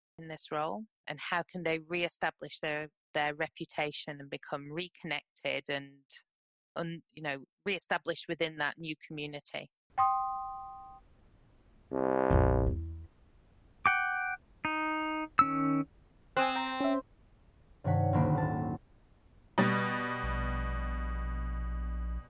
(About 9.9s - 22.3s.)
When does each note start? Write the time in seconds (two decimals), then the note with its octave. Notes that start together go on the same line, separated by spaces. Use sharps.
9.98 G5 C6 D#6
11.92 C2
12.31 A1 E2
12.67 E2 E4
13.86 F#5 G5 D6
14.65 D#4
15.39 D#3 C#4 E6
16.37 C4 G#5 D#6 F#6
16.56 G5 A#5
16.81 C#4 E5
17.84 G2 C3 D#3 C#5 F#5 B6
18.13 D#1 D2 F#3 A#3 B5 D7
18.34 G#1 A5
19.58 B2 G3
20.23 A#1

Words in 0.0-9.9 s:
in this role? And how can they reestablish their, their reputation and become reconnected and, and, you know, reestablished within that new community?